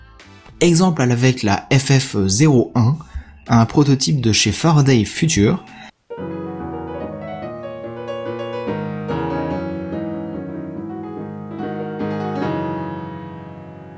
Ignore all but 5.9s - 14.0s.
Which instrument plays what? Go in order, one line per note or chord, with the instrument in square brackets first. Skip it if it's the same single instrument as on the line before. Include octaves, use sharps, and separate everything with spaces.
[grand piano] A#4
F#2 C#3 E3 B4
G#4
F#4
E2 C#3 E3 F#4
A#4
B4
C#5
G#2 D#3 D#5
C#5
E5
F#5
E5
A#2 D#5
C#5
A#2 C#5
B4
C#5
A#2 B4
C#5
B4
G#2 D#3 A#4
E2 C#3 E3 A#4
C#4
D#4
F#2 E3 C#4
G#2 E3 D#4
C#4
F#2 D#3 C#4
E4
D#4
G#2 E3 E4
F#4
G#4
G#2 D#3
E4
G#2 D#3 F#4
A#4
G#2 D#3 G#4
G#4
F#4
C#4
F#2 C#3 E3 D#4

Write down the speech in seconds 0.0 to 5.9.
Exemple avec la FF01, un prototype de chez Faraday Future,